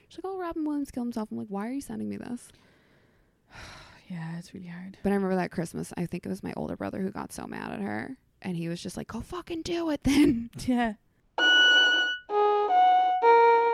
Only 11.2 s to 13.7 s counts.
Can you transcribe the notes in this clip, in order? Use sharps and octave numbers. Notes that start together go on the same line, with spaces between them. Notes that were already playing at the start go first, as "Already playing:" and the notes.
F#6
G#4
F#5
A#4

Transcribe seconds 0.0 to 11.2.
She's like, "Oh, Robin Williams killed himself." I'm like, "Why are you sending me this?" Yeah, it's really hard. But I remember that Christmas. I think it was my older brother who got so mad at her, and he was just like, "Go fucking do it then." Yeah.